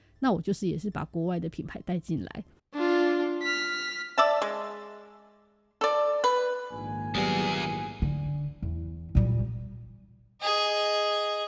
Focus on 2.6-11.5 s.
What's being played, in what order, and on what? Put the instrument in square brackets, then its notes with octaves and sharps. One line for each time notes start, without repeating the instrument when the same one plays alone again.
[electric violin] D4 F4
F6 B6
[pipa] D5 E5 A5
G#3
A4 D5
B4
[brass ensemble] A#1 G#5 [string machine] G#2 D#3 A#3
[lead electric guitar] E2 G#4 [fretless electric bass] F#3 G3 B3
[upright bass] D3
E2
A#2 G3
[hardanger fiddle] G#4 D#5